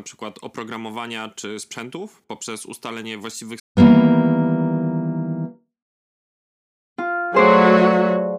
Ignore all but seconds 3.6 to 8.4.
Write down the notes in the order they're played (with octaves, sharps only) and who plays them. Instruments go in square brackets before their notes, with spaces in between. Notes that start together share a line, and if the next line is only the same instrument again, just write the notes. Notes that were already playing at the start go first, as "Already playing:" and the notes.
[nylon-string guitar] D#3 E3 G3 A#3 B3
[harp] F4
[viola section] F#3 A3 F#4 [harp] G#4 C5 D5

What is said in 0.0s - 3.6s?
przykład oprogramowania czy sprzętów, poprzez ustalenie właściwych